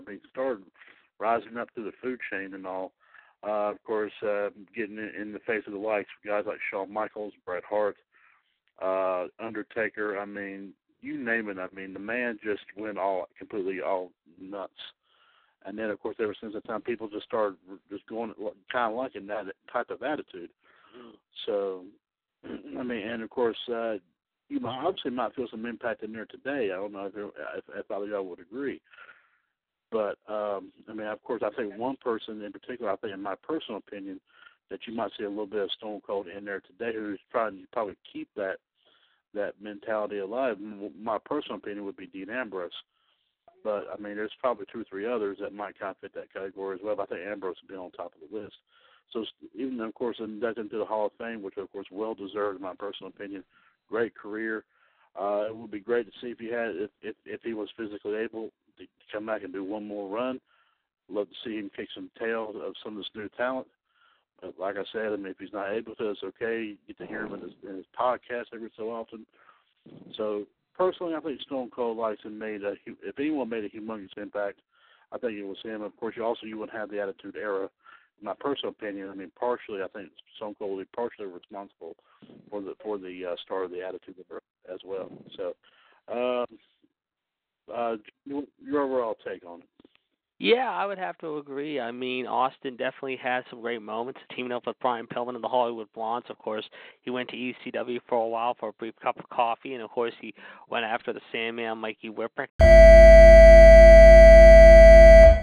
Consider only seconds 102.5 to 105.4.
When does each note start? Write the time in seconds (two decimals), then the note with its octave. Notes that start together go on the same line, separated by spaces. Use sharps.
102.59 G1 C#2 E5